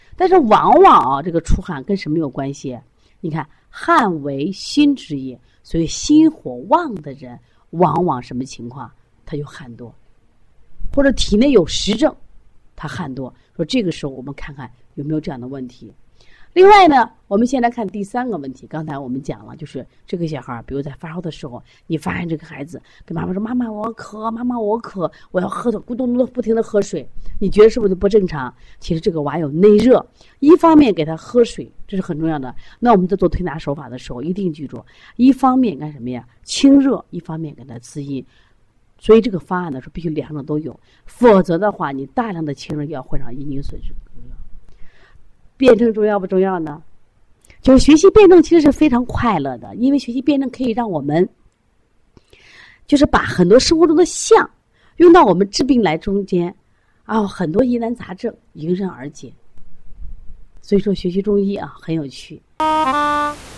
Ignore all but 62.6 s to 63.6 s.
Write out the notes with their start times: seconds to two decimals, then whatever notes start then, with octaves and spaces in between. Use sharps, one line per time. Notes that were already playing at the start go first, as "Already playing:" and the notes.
Already playing: D#4
62.85 C4
62.93 D4